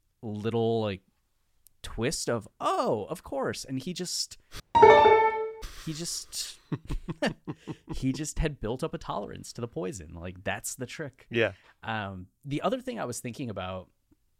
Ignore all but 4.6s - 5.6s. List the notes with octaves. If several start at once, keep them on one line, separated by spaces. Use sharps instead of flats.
A#5
A4
D5
A5
A4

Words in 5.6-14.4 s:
he just he just had built up a tolerance to the poison like that's the trick Yeah. um the other thing i was thinking about